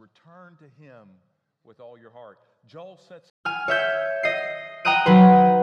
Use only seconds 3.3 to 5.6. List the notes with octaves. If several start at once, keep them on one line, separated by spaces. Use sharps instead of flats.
G#5 F6
C#5 E5 G6
D#5 C7
D#5 G5 A#5 D#6 F#6 D#7
F#3 D#4 B4 C5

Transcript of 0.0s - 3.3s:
return to Him with all your heart. Joel sets